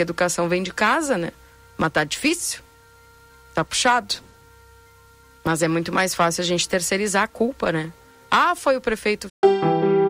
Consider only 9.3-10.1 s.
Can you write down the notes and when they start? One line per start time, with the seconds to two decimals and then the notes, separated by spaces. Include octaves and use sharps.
9.43 G3 G4
9.62 E3
9.82 G3